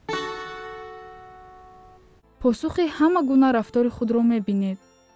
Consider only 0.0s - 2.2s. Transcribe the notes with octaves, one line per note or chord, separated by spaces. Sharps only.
F#4 A4